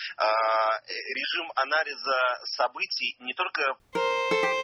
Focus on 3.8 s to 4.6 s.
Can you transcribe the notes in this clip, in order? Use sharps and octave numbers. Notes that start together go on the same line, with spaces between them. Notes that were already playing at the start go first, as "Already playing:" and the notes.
A#4 C5
A4
G4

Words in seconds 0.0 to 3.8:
А, режим анализа событий не только